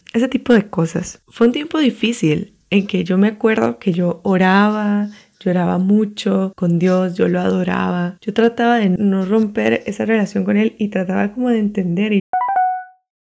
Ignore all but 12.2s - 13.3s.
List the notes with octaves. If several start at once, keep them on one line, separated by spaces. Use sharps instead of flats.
F#5
B5
G5
F#5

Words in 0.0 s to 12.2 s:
Ese tipo de cosas. Fue un tiempo difícil en que yo me acuerdo que yo oraba, lloraba mucho con Dios, yo lo adoraba. Yo trataba de no romper esa relación con Él y trataba como de entender y